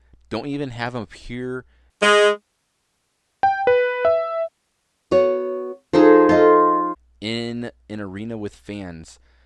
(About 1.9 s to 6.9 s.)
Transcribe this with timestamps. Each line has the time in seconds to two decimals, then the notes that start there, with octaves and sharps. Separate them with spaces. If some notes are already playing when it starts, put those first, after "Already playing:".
2.02 G#3
3.43 G5
3.67 B4
4.05 E5
5.11 B3 F#4 C#5
5.93 F3 D#4 G#4 A4
6.29 F4 A4 D#5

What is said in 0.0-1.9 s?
don't even have them appear